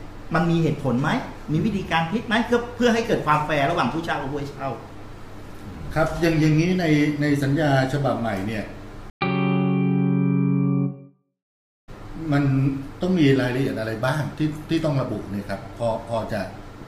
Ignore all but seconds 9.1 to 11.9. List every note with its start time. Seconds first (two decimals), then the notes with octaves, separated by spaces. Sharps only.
9.22 C#3 F#3 G4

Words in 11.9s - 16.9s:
มันต้องมีรายละเอียดอะไรบ้างที่ที่ต้องระบุเนี่ยครับ พอพอจะ